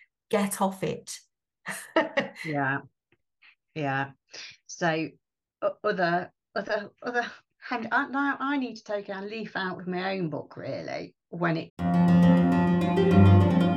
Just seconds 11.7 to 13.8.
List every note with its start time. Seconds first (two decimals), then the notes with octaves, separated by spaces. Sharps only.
11.79 F2
11.94 F3
12.08 F3
12.22 F2 C4
12.37 F2
12.52 F3
12.67 F3
12.81 F3 F4
12.96 F3 G4
13.11 G2 F4
13.25 F3 F4
13.40 F3 D4
13.50 C4
13.60 F4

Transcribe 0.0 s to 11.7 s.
get off it. Yeah. Yeah. So other other other now I need to take a leaf out of my own book really when it